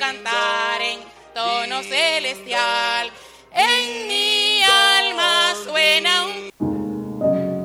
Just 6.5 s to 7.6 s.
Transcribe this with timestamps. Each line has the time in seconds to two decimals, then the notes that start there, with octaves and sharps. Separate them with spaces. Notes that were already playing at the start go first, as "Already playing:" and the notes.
6.60 F1 D#2 D#3 G#3
7.21 F#2 C#3 F#3 D#5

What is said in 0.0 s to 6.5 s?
cantar en tono celestial. En mi alma suena un